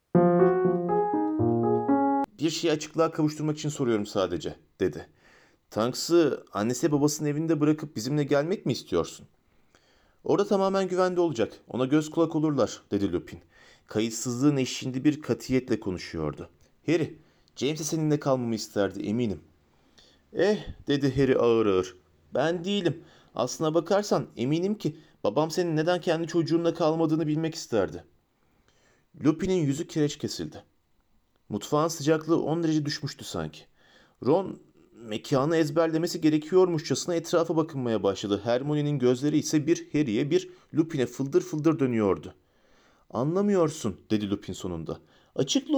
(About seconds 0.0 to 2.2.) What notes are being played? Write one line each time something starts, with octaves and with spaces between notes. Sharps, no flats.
F3
F#4
F3
G#4
D#4
A#2
G#4
C#4